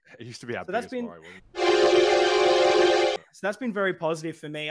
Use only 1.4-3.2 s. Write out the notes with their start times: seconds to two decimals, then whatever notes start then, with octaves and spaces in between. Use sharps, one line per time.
1.53 F4 F#4 G#4 C5 D5 G5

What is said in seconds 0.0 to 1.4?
It used to be our so that's been, worry,